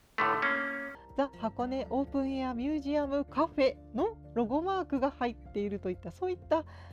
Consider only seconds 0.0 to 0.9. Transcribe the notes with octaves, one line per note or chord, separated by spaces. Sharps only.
A2 D3 A3
A#3 C#4